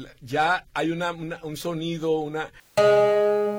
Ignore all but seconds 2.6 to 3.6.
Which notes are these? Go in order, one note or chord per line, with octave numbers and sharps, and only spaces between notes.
G#3